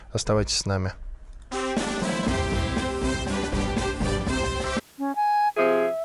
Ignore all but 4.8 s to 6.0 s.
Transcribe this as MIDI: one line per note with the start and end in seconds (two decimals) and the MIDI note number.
4.98 5.15 61
5.16 5.49 80
5.57 5.86 48
5.57 5.86 53
5.57 5.86 68
5.57 6.02 76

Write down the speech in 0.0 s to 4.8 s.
Оставайтесь с нами.